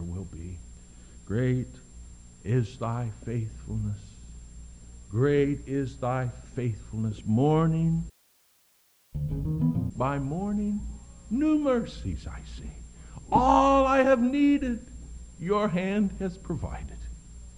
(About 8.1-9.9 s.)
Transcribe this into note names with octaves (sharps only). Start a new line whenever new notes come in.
D2
F#1 D2 C#3
D2 D#3
D#3 E3 B3
F2 A#2 F3 C4